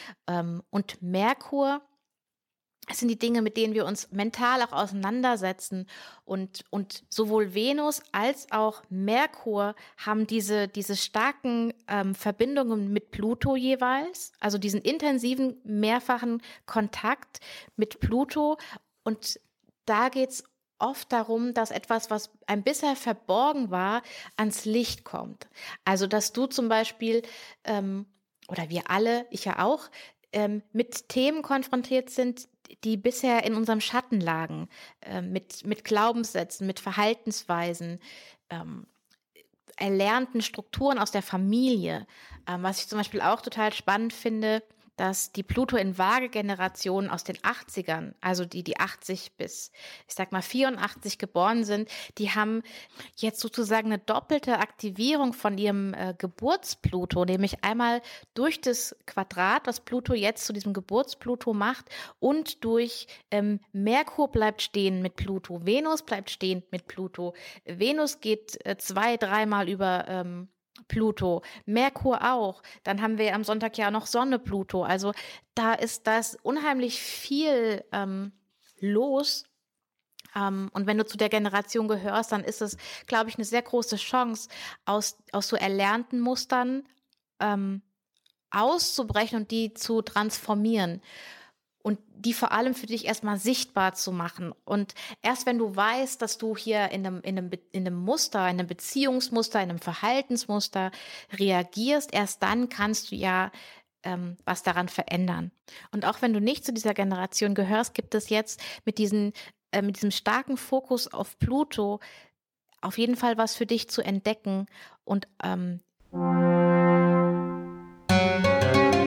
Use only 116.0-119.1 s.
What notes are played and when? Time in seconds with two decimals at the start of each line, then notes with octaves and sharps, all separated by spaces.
116.14 F3 C4
118.09 F#3
118.44 C#4
118.61 C3
118.74 C#4
118.93 F4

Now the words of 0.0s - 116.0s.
Ähm, und Merkur es sind die Dinge, mit denen wir uns mental auch auseinandersetzen. Und, und sowohl Venus als auch Merkur haben diese, diese starken ähm, Verbindungen mit Pluto jeweils, also diesen intensiven, mehrfachen Kontakt mit Pluto. Und da geht's oft darum, dass etwas, was ein bisher verborgen war, ans Licht kommt. Also, dass du zum Beispiel, ähm, oder wir alle, ich ja auch, ähm, mit Themen konfrontiert sind, die bisher in unserem Schatten lagen, äh, mit, mit Glaubenssätzen, mit Verhaltensweisen, ähm, erlernten Strukturen aus der Familie. Ähm, was ich zum Beispiel auch total spannend finde, dass die Pluto in Waage Generation aus den 80ern, also die die 80 bis ich sag mal 84 geboren sind, die haben jetzt sozusagen eine doppelte Aktivierung von ihrem äh, Geburtspluto, nämlich einmal durch das Quadrat, was Pluto jetzt zu diesem Geburtspluto macht und durch ähm, Merkur bleibt stehen mit Pluto, Venus bleibt stehen mit Pluto, Venus geht äh, zwei, dreimal über ähm, Pluto, Merkur auch. Dann haben wir am Sonntag ja noch Sonne, Pluto. Also da ist das unheimlich viel ähm, los. Ähm, und wenn du zu der Generation gehörst, dann ist es, glaube ich, eine sehr große Chance, aus, aus so erlernten Mustern ähm, auszubrechen und die zu transformieren und die vor allem für dich erstmal sichtbar zu machen. Und erst wenn du weißt, dass du hier in einem, in einem, in einem Muster, in einem Beziehungsmuster, in einem Verhaltensmuster reagierst, erst dann kannst du ja ähm, was daran verändern. Und auch wenn du nicht zu dieser Generation gehörst, gibt es jetzt mit, diesen, äh, mit diesem starken Fokus auf Pluto auf jeden Fall was für dich zu entdecken und ähm,